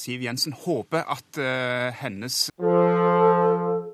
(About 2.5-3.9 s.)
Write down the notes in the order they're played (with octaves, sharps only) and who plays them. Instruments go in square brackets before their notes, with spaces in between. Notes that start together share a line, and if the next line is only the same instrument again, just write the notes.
[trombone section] F3 [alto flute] A4